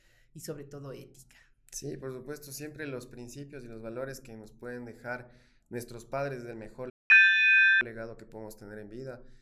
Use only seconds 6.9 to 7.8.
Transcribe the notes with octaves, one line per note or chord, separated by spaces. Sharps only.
G6 A6 D#7